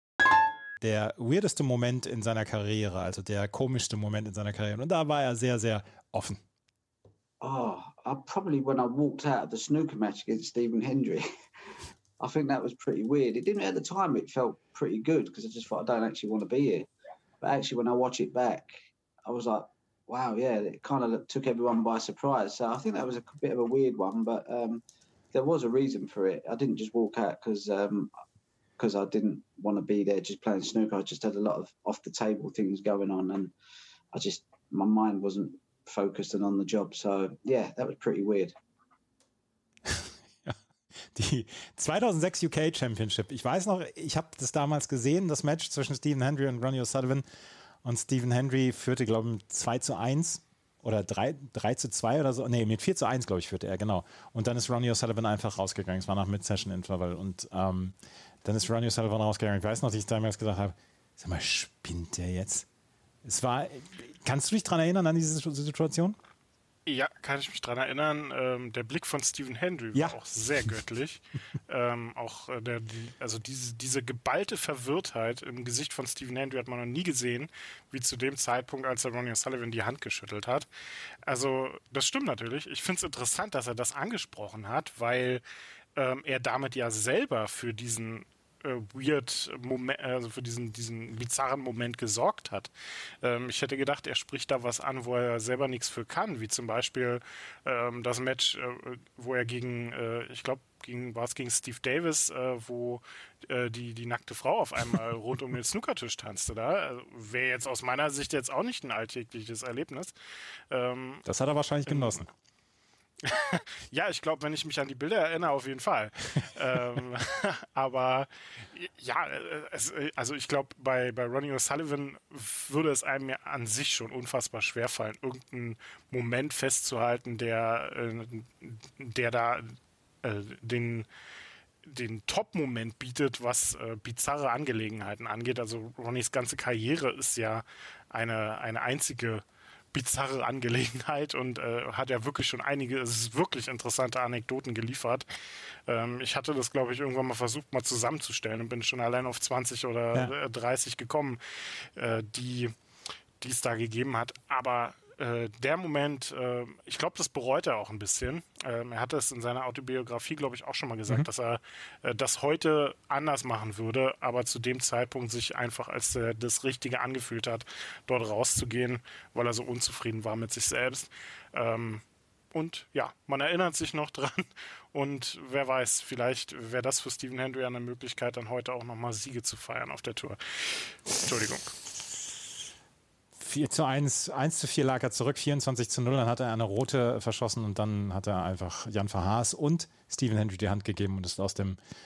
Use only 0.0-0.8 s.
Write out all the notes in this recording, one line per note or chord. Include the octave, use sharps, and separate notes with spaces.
G#6
C6
A5